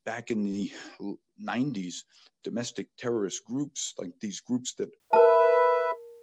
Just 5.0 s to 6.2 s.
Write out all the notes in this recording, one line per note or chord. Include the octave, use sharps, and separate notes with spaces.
A#4 B4 E5 A5